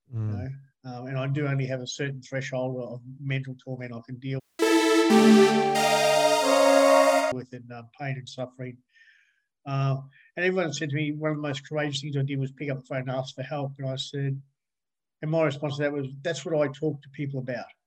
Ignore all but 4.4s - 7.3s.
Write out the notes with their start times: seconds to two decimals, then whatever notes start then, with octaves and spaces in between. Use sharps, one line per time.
4.59 E4 A4
5.10 D3 A3 G4 G5
5.75 D#5 F5 A#5
6.43 C#4 C5 C#5